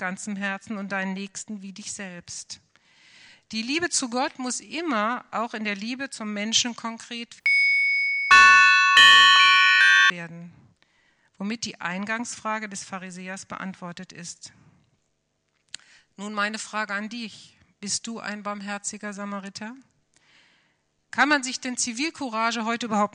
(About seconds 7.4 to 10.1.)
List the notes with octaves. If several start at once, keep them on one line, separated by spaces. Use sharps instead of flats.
C#7
C#6 F#6 A6 E7
A6 A#6 D#7 F#7 G7
C#6 D7
G6